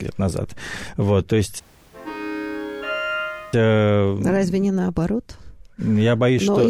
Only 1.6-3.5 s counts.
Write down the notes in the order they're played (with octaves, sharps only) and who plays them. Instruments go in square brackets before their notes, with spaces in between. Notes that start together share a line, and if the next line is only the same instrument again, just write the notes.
[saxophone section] F3 A3 C4
[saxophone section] G#3 C#4 [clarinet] D#4
[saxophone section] F4 D#5 [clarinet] F6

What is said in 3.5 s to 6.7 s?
Э, Разве не наоборот? Я боюсь, Но что...